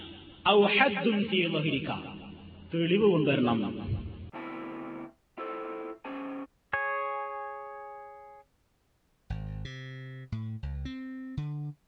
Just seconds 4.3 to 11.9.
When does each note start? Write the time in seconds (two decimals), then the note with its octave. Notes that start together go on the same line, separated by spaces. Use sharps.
4.33 D2 B2 C4 E4 A5
5.38 E4 F4 A4 C5
6.05 C#4 G#4 C5 G#5 A5
6.73 G#4 C#5 G#5
9.30 G#1
9.65 C3
10.32 A2
10.63 C#2
10.85 C4
11.37 D3